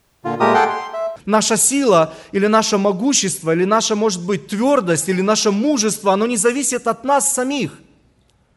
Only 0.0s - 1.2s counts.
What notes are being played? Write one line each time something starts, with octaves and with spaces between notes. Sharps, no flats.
A#2 D3 F4
A#2 G#3 A3 G4 A#4 D#6
G#4 A4 F#5 G5 C6
C6
E5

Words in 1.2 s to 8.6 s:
Наша сила или наше могущество, или наша, может быть, твердость, или наше мужество, оно не зависит от нас самих.